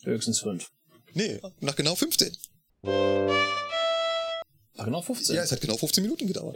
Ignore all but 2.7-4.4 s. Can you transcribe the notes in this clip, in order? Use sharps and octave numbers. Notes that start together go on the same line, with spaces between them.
G2 C5
D5
E5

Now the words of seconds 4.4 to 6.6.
Ach, genau 15? Ja, es hat genau 15 Minuten gedauert.